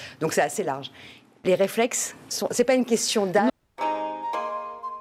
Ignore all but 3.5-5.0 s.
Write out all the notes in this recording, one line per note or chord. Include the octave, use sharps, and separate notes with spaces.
C3 G#3 D#4 A#5
A#5
A#3 G#4 D#5 C6
C6